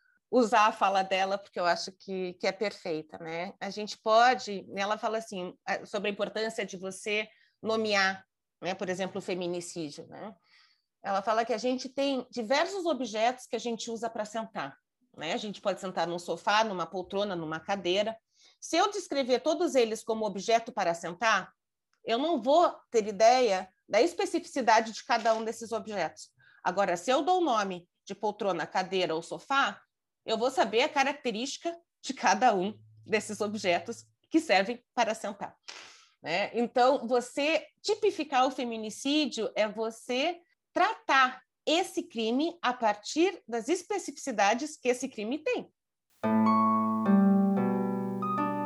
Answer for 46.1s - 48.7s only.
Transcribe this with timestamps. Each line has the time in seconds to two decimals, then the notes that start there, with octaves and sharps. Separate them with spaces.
46.23 A2
46.46 C#6
47.06 G3
47.57 B2
48.22 D#6
48.38 D4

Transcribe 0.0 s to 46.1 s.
usar a fala dela, porque eu acho que, que é perfeita, né? A gente pode, ela fala assim, sobre a importância de você nomear, né, por exemplo, o feminicídio, né? Ela fala que a gente tem diversos objetos que a gente usa para sentar, né? A gente pode sentar num sofá, numa poltrona, numa cadeira, se eu descrever todos eles como objeto para sentar, eu não vou ter ideia da especificidade de cada um desses objetos. Agora, se eu dou o nome de poltrona, cadeira ou sofá, eu vou saber a característica de cada um desses objetos que servem para sentar. Né? Então, você tipificar o feminicídio é você tratar esse crime a partir das especificidades que esse crime tem.